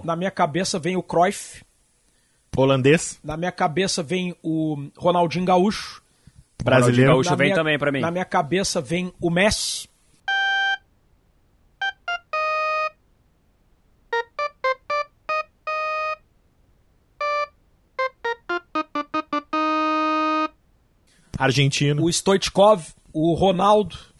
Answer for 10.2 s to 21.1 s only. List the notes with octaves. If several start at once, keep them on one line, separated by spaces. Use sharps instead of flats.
G5
G5
F5
D#5
A#4
D5
C5
D5
D#5
D#5
D5
C5
A#4
F4
D#4
D4
D#4
D4
D#4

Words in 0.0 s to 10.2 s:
Na minha cabeça vem o Cruyff. Holandês. Na minha cabeça vem o Ronaldinho Gaúcho. Brasileiro. Gaúcho na vem minha, também para mim. Na minha cabeça vem o Messi.